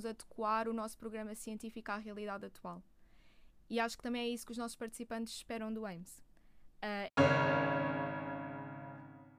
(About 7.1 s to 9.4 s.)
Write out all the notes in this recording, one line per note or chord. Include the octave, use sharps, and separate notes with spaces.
G#1 C#3 C#5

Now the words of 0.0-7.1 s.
adequar o nosso programa científico à realidade atual. E acho que também é isso que os nossos participantes esperam do AIMS. Uh,